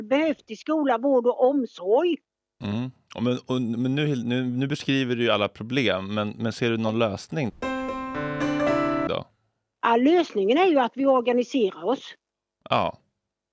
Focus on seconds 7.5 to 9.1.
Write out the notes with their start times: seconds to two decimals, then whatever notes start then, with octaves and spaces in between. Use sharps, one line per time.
7.62 C4 C5
7.88 C4
8.15 D3
8.40 C4 D4 D5
8.60 D5
8.67 C3 E4 E5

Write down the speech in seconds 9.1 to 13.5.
då? Ja, lösningen är ju att vi organiserar oss. Ja.